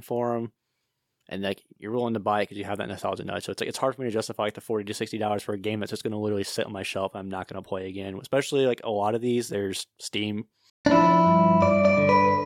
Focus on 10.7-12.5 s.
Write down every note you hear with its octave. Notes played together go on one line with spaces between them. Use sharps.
D4
F3 E4
G2
G2 D5
D5
D3
B4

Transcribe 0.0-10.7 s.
for them and like you're willing to buy it because you have that nostalgia nudge. So it's like it's hard for me to justify like the forty to sixty dollars for a game that's just going to literally sit on my shelf. I'm not going to play again. Especially like a lot of these, there's Steam